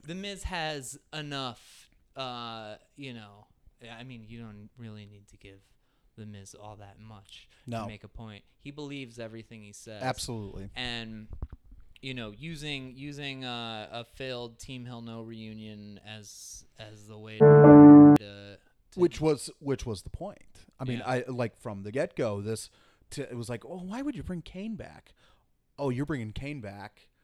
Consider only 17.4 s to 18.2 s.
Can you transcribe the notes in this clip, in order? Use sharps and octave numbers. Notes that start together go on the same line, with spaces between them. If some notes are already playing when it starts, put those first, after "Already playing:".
Already playing: D3 A3
D4